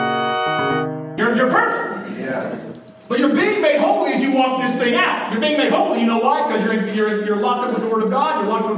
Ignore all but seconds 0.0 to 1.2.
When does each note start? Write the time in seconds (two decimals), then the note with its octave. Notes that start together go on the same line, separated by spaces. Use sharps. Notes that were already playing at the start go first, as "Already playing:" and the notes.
Already playing: A#2 C#3 F#4 A#4 D#5 F#5
0.46 D#3
0.58 C#3
0.70 C3 D#3